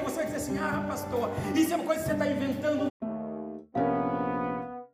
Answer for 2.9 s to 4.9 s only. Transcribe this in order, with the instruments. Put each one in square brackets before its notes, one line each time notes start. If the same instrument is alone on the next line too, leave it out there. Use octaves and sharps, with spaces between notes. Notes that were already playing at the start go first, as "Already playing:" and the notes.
[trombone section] D#2 [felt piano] A3
[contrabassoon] A#1 [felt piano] C3 C#4 A#4 [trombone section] B3 [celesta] F5